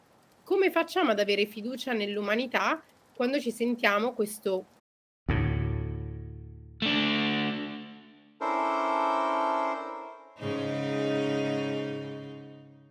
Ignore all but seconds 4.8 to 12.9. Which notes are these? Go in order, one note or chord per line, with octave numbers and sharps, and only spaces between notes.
D2 A2
A3 D4
C#4 D4 E4 A4 A#4 C5
G#2 C#3 D#4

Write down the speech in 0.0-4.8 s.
come facciamo ad avere fiducia nell'umanità quando ci sentiamo questo